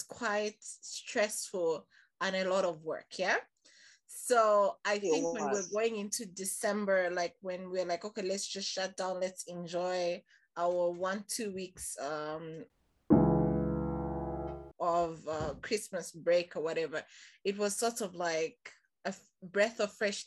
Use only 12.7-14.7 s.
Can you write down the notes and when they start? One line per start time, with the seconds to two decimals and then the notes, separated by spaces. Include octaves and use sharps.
13.10 C#2 E3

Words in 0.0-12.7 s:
quite stressful and a lot of work. Yeah. So I think when we're going into December, like when we're like, okay, let's just shut down, let's enjoy our one two weeks um,